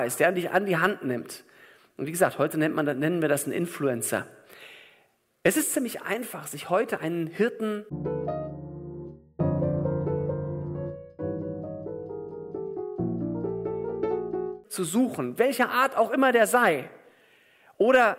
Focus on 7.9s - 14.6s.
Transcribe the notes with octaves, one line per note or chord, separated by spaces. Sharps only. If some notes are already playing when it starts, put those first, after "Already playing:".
Already playing: D#2 D3 F3
A4 B4
D#5 F5
G1 F2 D3 F3 C#5 D#5
C5 D5
A#4 C5
A4 B4
A#4 C5
B4 C#5
A1 G2 D#3 B4 C#5
B4 C#5
C#5 D#5
A4 B4
G#4 A#4
G#4 A#4
G4 A4
F#4 G#4
A#1 A#2 F3 E4 F#4
D4 E4
A#4
G4 A4
G4 A4
A#4
G4 A4
A4
F#4 G#4
F#4 G#4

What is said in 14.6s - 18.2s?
zu suchen, welcher Art auch immer der sei. Oder